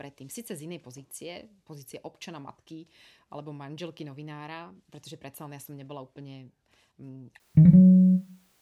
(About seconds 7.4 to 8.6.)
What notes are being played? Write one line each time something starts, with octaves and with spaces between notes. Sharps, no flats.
D#3
F3
F#3